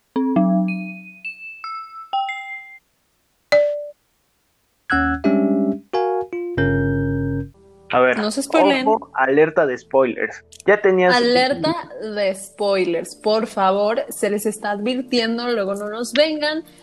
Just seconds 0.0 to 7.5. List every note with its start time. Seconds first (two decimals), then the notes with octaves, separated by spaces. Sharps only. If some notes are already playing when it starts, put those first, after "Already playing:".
0.16 C4
0.36 F#3
0.68 D#7
1.25 E7
1.64 E6
2.13 G5
2.29 C7
3.52 D5
4.90 D#2 C#4 F#5 E6 F#6 G#6
5.24 G3 G#3 C#4 D4 G4 E5
5.94 F#4 A#4 F5 G#5
6.33 F4
6.57 G1 G2 C#3 C#4 A#4 G6